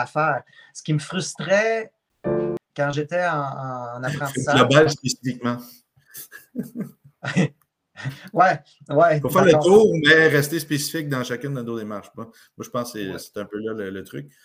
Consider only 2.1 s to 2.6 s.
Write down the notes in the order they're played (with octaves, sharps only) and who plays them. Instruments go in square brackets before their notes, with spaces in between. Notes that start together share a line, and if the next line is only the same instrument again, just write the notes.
[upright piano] D2 D3 F3 D5